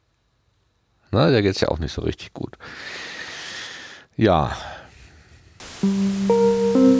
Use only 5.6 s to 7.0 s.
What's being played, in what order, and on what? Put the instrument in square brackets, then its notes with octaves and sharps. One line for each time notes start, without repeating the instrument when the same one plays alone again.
[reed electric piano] G3
A#4
C4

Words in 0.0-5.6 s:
Na, der geht's ja auch nicht so richtig gut. Ja.